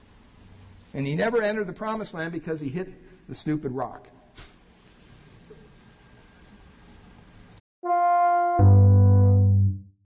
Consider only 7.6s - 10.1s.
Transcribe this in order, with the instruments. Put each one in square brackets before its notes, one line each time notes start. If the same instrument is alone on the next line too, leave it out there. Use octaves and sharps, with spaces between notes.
[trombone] F4
[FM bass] G2 [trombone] B3